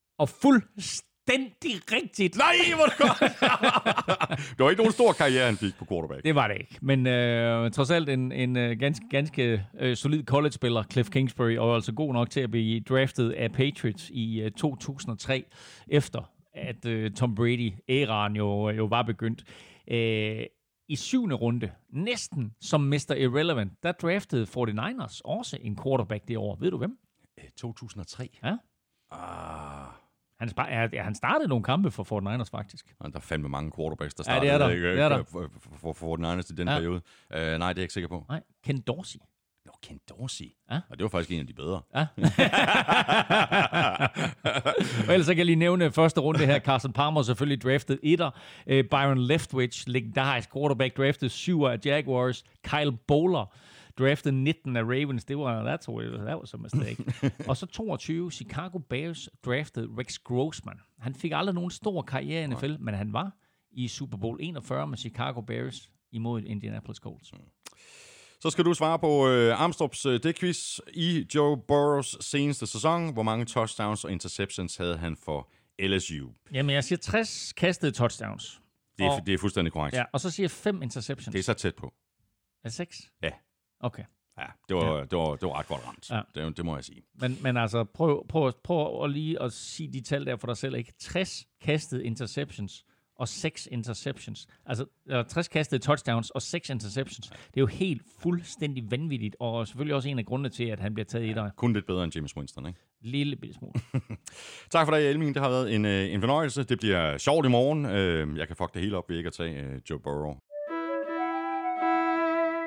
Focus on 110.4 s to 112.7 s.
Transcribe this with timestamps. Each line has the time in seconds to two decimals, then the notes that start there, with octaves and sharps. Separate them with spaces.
110.51 D5
110.68 E4 B4
110.87 C#5
111.05 E4 D5
111.17 F#5
111.30 G5
111.42 G5
111.60 F#5
111.79 E4
112.15 E5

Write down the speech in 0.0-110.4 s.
Og fuldstændig rigtigt. Nej, hvor det godt! det var ikke nogen stor karriere, han fik på quarterback. Det var det ikke. Men øh, trods alt en, en øh, ganske, ganske øh, solid college-spiller, Cliff Kingsbury, og altså god nok til at blive draftet af Patriots i øh, 2003, efter at øh, Tom Brady-æraen jo, jo var begyndt. Øh, I syvende runde, næsten som Mr. Irrelevant, der draftede 49ers også en quarterback det år. Ved du hvem? Øh, 2003. Ja. Ah. Han, spa- ja, han startede nogle kampe for 49ers faktisk. Og der er fandme mange quarterbacks, der Ja, det startede er der. ikke, Det er der. for, for, for, for den i den Ja. periode. Uh, nej, det er jeg ikke sikker på. Nej, Ken Dorsey. Nå, Ken Dorsey. Ja. Og det var faktisk en af de bedre. Ja. og ellers så kan jeg lige nævne første runde her. Carson Palmer selvfølgelig draftet etter. Øh, Byron Leftwich, legendarisk quarterback, draftet syver af Jaguars. Kyle Bowler, draftet 19 af Ravens. Det var, that's a, that was a mistake. og så 22, Chicago Bears draftet Rex Grossman. Han fik aldrig nogen stor karriere i NFL, men han var i Super Bowl 41 med Chicago Bears imod Indianapolis Colts. Så skal du svare på øh, Armstrongs øh, det-quiz i Joe Burrows seneste sæson. Hvor mange touchdowns og interceptions havde han for LSU? Jamen, jeg siger 60 kastede touchdowns. Det er, Og- det er fuldstændig korrekt. Ja, og så siger jeg 5 interceptions. Det er så tæt på. Er det 6? Ja, Okay. ja det, var, ja. Det, var, det var ret godt ramt. Ja. Det, det må jeg sige. Men, men altså, prøv, prøv, prøv at lige at sige de tal der for dig selv. Ikke? 60 kastede interceptions og 6 interceptions. Altså, eller 60 kastede touchdowns og 6 interceptions. Det er jo helt fuldstændig vanvittigt, og selvfølgelig også en af grundene til, at han bliver taget i dig. Kun lidt bedre end James Winston, ikke? Lille bitte smule. Tak for det, Elming. Det har været en, øh, en fornøjelse. Det bliver sjovt i morgen. Øh, Jeg kan fuck det hele op ved ikke at tage øh, Joe Burrow.